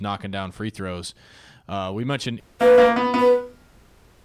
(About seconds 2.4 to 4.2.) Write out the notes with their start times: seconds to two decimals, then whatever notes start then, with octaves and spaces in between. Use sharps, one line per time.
2.61 A#3 B4
2.78 A#3
2.96 B3
3.14 B3
3.19 B4